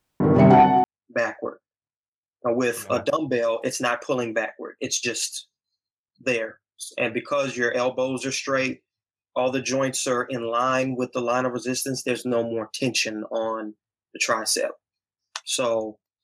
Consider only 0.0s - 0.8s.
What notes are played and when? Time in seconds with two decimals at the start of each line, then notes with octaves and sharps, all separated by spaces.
0.20 G1 D3 D#3
0.35 C3 G3 C4 E5 C#7
0.50 F#4 F#5 A5